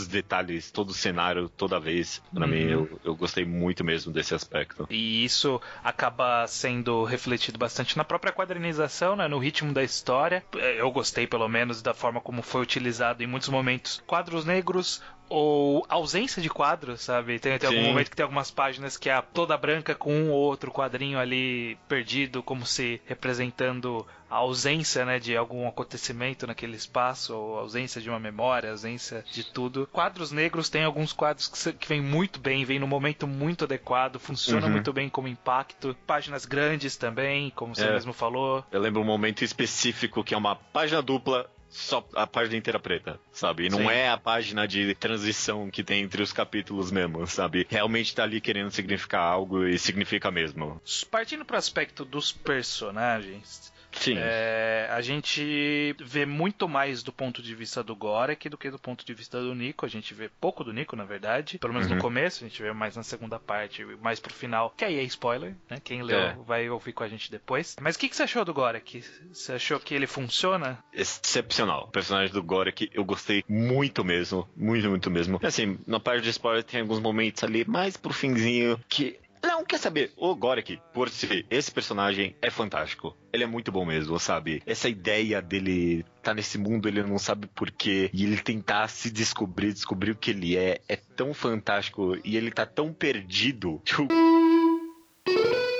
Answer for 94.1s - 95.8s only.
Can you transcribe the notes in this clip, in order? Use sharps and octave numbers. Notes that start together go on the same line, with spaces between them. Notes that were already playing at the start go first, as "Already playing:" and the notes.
Already playing: E4
F#4
A4
A#4
B4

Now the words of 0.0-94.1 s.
os detalhes, todo o cenário, toda vez. Pra uhum. mim, eu, eu gostei muito mesmo desse aspecto. E isso acaba sendo refletido bastante na própria quadrinização, né? No ritmo da história. Eu gostei, pelo menos, da forma como foi utilizado em muitos momentos. Quadros negros, ou ausência de quadros, sabe? Tem, tem algum momento que tem algumas páginas que é toda branca com um ou outro quadrinho ali perdido, como se representando a ausência, né, de algum acontecimento naquele espaço, ou ausência de uma memória, ausência de tudo. Quadros negros tem alguns quadros que, que vêm muito bem, vêm no momento muito adequado, funciona uhum. muito bem como impacto. Páginas grandes também, como você é. mesmo falou. Eu lembro um momento específico que é uma página dupla só a página inteira preta, sabe? E não Sim. é a página de transição que tem entre os capítulos mesmo, sabe? Realmente tá ali querendo significar algo e significa mesmo. Partindo pro aspecto dos personagens, Sim. É, a gente vê muito mais do ponto de vista do Gorek do que do ponto de vista do Nico. A gente vê pouco do Nico, na verdade. Pelo menos uhum. no começo, a gente vê mais na segunda parte, mais pro final. Que aí é spoiler, né? Quem leu é. vai ouvir com a gente depois. Mas o que, que você achou do Gorek? Você achou que ele funciona? Excepcional. O personagem do Gorek eu gostei muito mesmo. Muito, muito mesmo. Assim, na parte de spoiler tem alguns momentos ali mais pro finzinho que não, quer saber? O Gorek, por si, esse personagem é fantástico. Ele é muito bom mesmo, sabe? Essa ideia dele tá nesse mundo, ele não sabe porquê, e ele tentar se descobrir, descobrir o que ele é, é tão fantástico, e ele tá tão perdido que o